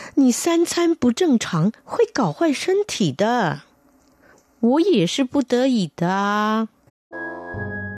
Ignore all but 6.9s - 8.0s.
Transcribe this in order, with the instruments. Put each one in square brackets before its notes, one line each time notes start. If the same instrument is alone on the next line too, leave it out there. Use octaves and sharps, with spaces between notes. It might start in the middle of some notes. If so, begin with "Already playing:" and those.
[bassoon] F2 [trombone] E4 [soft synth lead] G#6
[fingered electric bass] G2 B2 [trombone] G#3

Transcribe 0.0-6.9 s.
你三餐不正常会搞坏身体的。我也是不得已的啊。